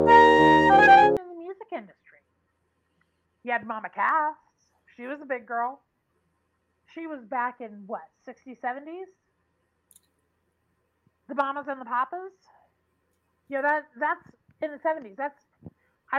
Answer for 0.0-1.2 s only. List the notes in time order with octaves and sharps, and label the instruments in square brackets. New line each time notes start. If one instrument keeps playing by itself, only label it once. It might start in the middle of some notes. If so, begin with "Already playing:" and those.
Already playing: [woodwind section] D#2
D#3 A#5
D#2
F3 G5
G#5
G5
C#3 G#5